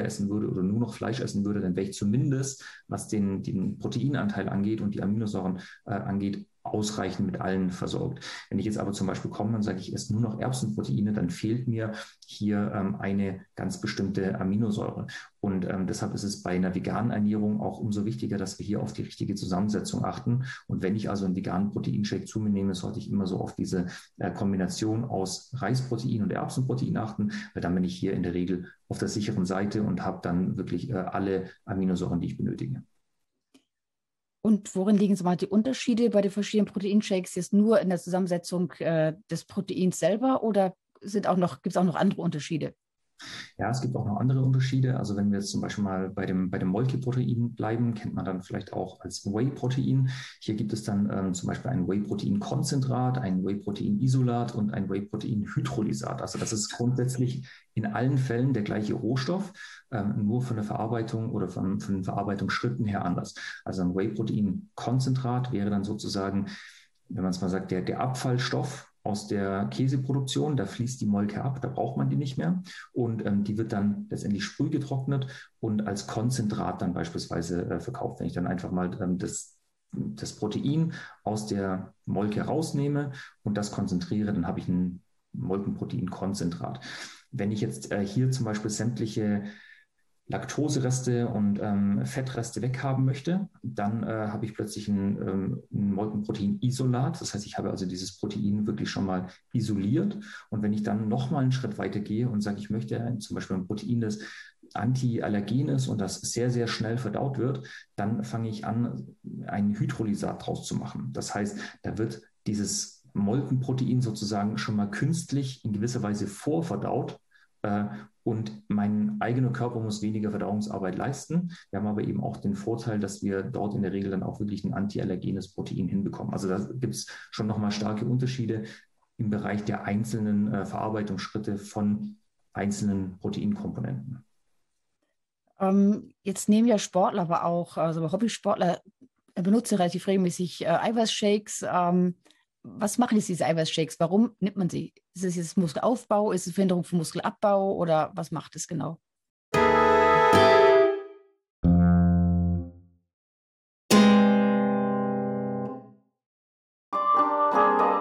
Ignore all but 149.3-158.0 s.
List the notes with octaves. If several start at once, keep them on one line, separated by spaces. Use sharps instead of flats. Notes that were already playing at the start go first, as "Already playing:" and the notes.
D#2 G#4 A4 B4 E5
E4 G4
F2
G2 C3 G#3
D5 C6 D6
D4 G4 A#4
G3 A#3 C4 G#4
A#3 A4 B4 D#5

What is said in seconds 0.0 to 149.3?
essen würde oder nur noch Fleisch essen würde, dann wäre ich zumindest, was den, den Proteinanteil angeht und die Aminosäuren äh, angeht, ausreichend mit allen versorgt. Wenn ich jetzt aber zum Beispiel komme und sage, ich esse nur noch Erbsenproteine, dann fehlt mir hier ähm, eine ganz bestimmte Aminosäure. Und ähm, deshalb ist es bei einer veganen Ernährung auch umso wichtiger, dass wir hier auf die richtige Zusammensetzung achten. Und wenn ich also einen veganen Proteinshake zu mir nehme, sollte ich immer so auf diese äh, Kombination aus Reisprotein und Erbsenprotein achten, weil dann bin ich hier in der Regel auf der sicheren Seite und habe dann wirklich äh, alle Aminosäuren, die ich benötige. Und worin liegen so mal die Unterschiede bei den verschiedenen Proteinshakes? Jetzt nur in der Zusammensetzung äh, des Proteins selber oder sind auch noch, gibt es auch noch andere Unterschiede? Ja, es gibt auch noch andere Unterschiede. Also wenn wir jetzt zum Beispiel mal bei dem, bei dem Molkeprotein bleiben, kennt man dann vielleicht auch als Whey-Protein. Hier gibt es dann ähm, zum Beispiel ein Whey-Protein-Konzentrat, ein Whey-Protein-Isolat und ein Whey-Protein-Hydrolysat. Also das ist grundsätzlich in allen Fällen der gleiche Rohstoff, ähm, nur von der Verarbeitung oder von, von den Verarbeitungsschritten her anders. Also ein Whey-Protein-Konzentrat wäre dann sozusagen, wenn man es mal sagt, der, der Abfallstoff aus der Käseproduktion, da fließt die Molke ab, da braucht man die nicht mehr und ähm, die wird dann letztendlich sprühgetrocknet und als Konzentrat dann beispielsweise äh, verkauft. Wenn ich dann einfach mal ähm, das, das Protein aus der Molke rausnehme und das konzentriere, dann habe ich ein Molkenproteinkonzentrat. Wenn ich jetzt äh, hier zum Beispiel sämtliche Laktosereste und ähm, Fettreste weghaben möchte, dann äh, habe ich plötzlich ein, ähm, ein Molkenprotein-Isolat. Das heißt, ich habe also dieses Protein wirklich schon mal isoliert. Und wenn ich dann noch mal einen Schritt weiter gehe und sage, ich möchte zum Beispiel ein Protein, das antiallergen ist und das sehr, sehr schnell verdaut wird, dann fange ich an, ein Hydrolysat draus zu machen. Das heißt, da wird dieses Molkenprotein sozusagen schon mal künstlich in gewisser Weise vorverdaut und mein eigener Körper muss weniger Verdauungsarbeit leisten. Wir haben aber eben auch den Vorteil, dass wir dort in der Regel dann auch wirklich ein antiallergenes Protein hinbekommen. Also da gibt es schon nochmal starke Unterschiede im Bereich der einzelnen äh, Verarbeitungsschritte von einzelnen Proteinkomponenten. Ähm, jetzt nehmen ja Sportler aber auch, also Hobbysportler benutzen relativ regelmäßig äh, Eiweißshakes. Ähm, was machen jetzt diese Eiweißshakes? Warum nimmt man sie? Ist es jetzt Muskelaufbau? Ist es Verhinderung von Muskelabbau oder was macht es genau?